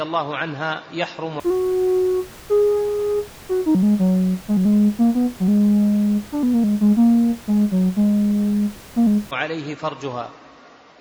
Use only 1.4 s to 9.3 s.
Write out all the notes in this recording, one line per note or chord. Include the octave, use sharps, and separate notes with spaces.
F4
F#4
G#4
F#4
D#4
F#3
G#3
F#3
G#3
F#3
G#3
A#3
B3
F#3
G#3
D4
B3
A#3
G#3
G#3
A#3
G#3
F#3
G#3
A#3
G#3